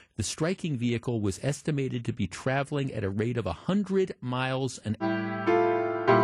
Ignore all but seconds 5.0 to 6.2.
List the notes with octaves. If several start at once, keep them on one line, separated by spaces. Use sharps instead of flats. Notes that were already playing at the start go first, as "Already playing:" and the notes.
Already playing: A2 G3 E4 G4
F4 A4
A#2 G3 E4 G4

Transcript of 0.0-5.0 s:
The striking vehicle was estimated to be traveling at a rate of 100 miles an